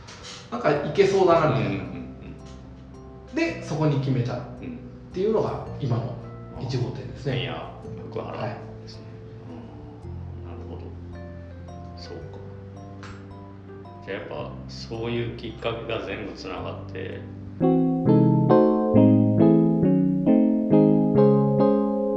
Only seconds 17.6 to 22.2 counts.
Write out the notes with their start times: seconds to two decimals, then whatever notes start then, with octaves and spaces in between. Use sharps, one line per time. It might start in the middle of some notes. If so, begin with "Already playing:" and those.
17.61 E3 C4 F#4
18.06 C3 E3 G#3 D#4 A4
18.49 A3 D#4 F#4 A4 C5
18.94 A2 G#3 C4 D#4
19.38 E3 A3 C4 E4 G#4
19.83 D#3 F#3 C#4
20.26 A3 C4 D#4
20.70 D#3 G#3 C4 D#4 G#4
21.15 C#3 G#3 C#4 G#4 C5
21.58 G#3 C#4 G#4 C5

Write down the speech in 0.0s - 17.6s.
なんか行けそうだなみたいな、うんでそこに決めた。っうん。うんていうのが今の 1号店ですね。いや福原はい。ですね、うん。なるほど。そうか。じゃあやっぱそういうきっかけが全部つながって